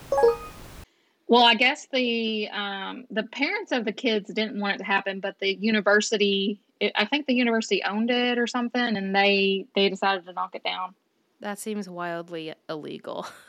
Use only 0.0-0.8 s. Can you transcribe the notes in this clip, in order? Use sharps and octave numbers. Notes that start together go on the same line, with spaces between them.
C#5
G#5
A#4
D#6